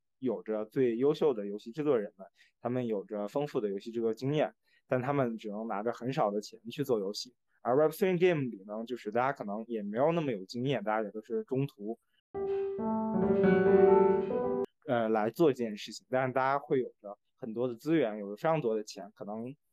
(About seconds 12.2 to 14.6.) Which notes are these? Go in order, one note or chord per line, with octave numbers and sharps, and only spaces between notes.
G4
A3
F#3
G3
F#3
G3
F#4
A4
B3
G4